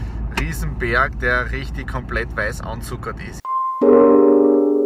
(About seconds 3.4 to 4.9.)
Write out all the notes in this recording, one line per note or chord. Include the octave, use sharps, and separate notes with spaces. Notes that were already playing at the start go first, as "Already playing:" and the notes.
C6
B3 D4 G4 G#4 A#4 C#5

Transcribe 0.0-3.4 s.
Riesenberg, der richtig komplett weiß anzuckert ist.